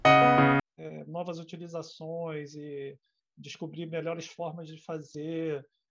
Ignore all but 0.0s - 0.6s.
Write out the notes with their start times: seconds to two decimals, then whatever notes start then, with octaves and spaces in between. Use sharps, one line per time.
0.05 C#3 D#5 F#5
0.21 B3
0.38 C#3